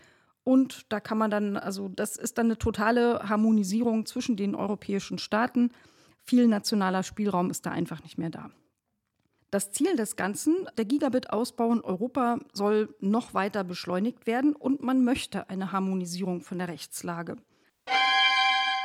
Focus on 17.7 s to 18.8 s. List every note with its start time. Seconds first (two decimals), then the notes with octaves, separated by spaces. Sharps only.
17.91 G5 C6 G6 G#6 D7